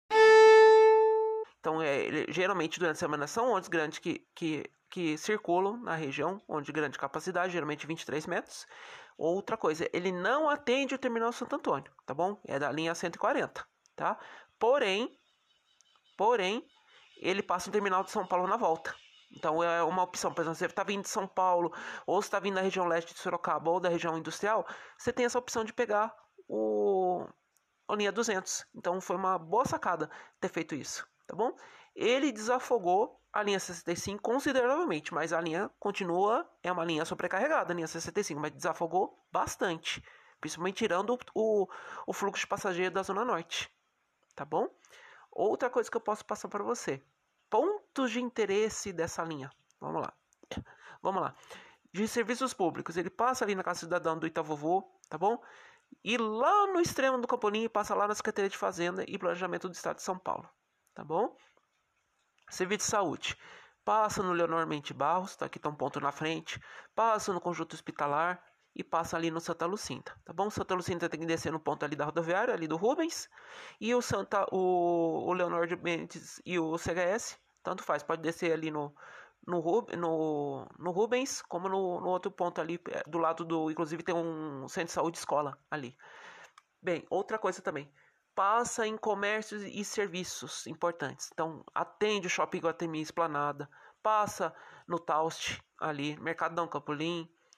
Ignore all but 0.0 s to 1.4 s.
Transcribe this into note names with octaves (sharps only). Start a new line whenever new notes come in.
A4